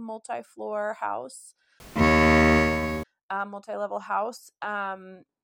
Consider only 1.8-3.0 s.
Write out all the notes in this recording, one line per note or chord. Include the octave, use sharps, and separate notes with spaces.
D#2 C#5